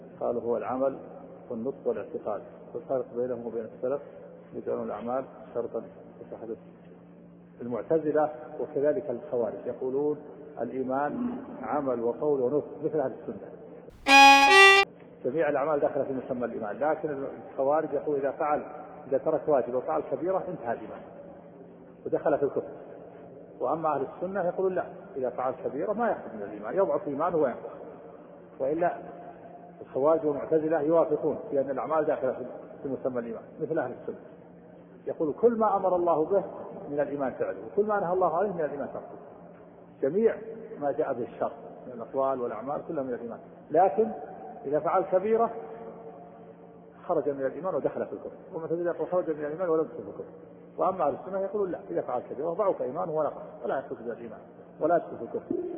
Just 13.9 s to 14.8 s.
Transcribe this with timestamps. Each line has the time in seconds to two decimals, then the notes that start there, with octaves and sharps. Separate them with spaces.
14.06 C#4 G#5
14.48 G4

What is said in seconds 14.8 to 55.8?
جميع الأعمال داخلة في مسمى الإيمان، لكن الخوارج يقول إذا فعل إذا ترك واجب وفعل كبيرة انتهى الإيمان ودخل في الكفر. وأما أهل السنة يقولون لا إذا فعل كبيرة ما يخرج من الإيمان يضعف إيمانه وينقص. وإلا الخوارج والمعتزلة يوافقون في أن الأعمال داخلة في مسمى الإيمان مثل أهل السنة. يقول كل ما أمر الله به من الإيمان فعله وكل ما نهى الله عليه من الإيمان تركه جميع ما جاء به الشر من الأقوال والأعمال كلها من الإيمان. لكن إذا فعل كبيرة خرج من الإيمان ودخل في الكفر. والمعتزلة يقول خرج من الإيمان ولم يدخل في الكفر. وأما أهل السنة يقولون لا إذا فعل كذا ضعف ايمانه ونقص ولا يخرج من الإيمان ولا يدخل في الكفر